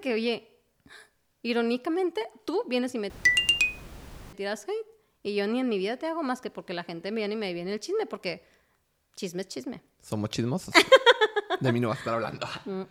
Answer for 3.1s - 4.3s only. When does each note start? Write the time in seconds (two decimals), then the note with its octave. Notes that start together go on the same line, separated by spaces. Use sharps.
3.25 B6
3.37 F7
3.49 F7
3.61 D#7